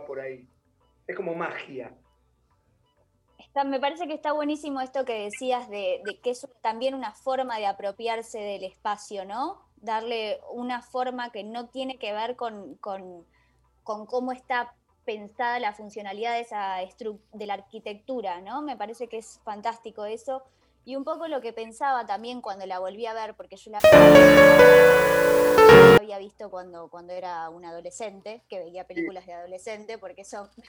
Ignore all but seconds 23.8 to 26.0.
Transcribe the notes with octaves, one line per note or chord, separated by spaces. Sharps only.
D#5
D2 D3 F3 D5
C#5
C#5
B4
A4
D2 C#3 F#3 A#4